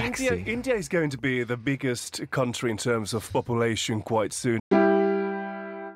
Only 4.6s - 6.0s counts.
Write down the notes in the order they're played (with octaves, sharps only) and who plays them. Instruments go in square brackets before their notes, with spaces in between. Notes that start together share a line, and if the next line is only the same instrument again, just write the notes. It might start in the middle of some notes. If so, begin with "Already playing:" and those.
[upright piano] G3 E4 G4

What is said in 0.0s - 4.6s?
Sexy. India, India is going to be the biggest country in terms of population quite soon.